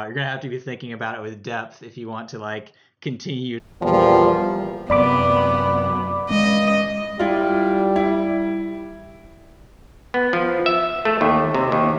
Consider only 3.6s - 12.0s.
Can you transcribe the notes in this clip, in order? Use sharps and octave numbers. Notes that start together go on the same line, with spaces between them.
E2 A#2 F3 G3
F#2 C3 B3 D5 B5 D6
G#3 C#4 D#5
G3 E4 F4
E4
B3
F3
E5
A3
D#2
C3
D#2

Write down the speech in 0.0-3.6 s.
You're going to have to be thinking about it with depth if you want to like continue